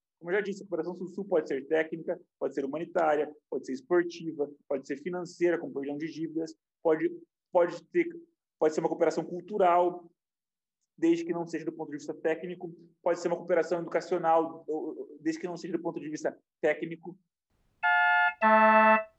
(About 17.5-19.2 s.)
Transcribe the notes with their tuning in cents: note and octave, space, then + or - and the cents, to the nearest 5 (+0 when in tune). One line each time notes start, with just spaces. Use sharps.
F5 +30 A5 -25
A3 -25 E5 +0 A5 +0